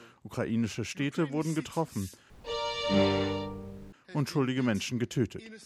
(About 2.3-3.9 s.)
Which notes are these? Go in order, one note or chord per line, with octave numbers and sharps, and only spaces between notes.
A#4 D5
G2 D3 G3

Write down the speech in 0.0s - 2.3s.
Ukrainische Städte wurden getroffen